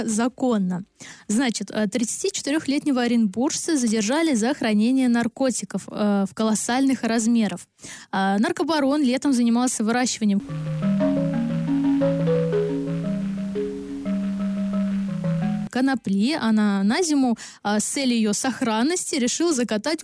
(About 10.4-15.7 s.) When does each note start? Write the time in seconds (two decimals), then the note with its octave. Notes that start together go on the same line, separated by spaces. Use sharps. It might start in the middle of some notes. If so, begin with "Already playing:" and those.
Already playing: C#4
10.49 D#3
10.66 D#3
10.82 G3
11.00 C#4 D#5
11.17 E3
11.33 A#3
11.50 E3
11.68 C#4
11.84 C#4
12.01 E3 C#5
12.19 E3
12.27 B4
12.35 E3
12.52 E3 G#4
12.69 C#4
12.87 E3
13.04 G3
13.21 G3
13.38 G3
13.55 C#4 G#4
13.72 C#4
13.88 C#4
14.06 G3
14.23 G3
14.39 G3
14.57 G3
14.73 G3
14.91 G3
15.08 E3
15.24 E3
15.42 G#3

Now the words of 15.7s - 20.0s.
конопли, а на, на зиму а, с целью ее сохранности решил закатать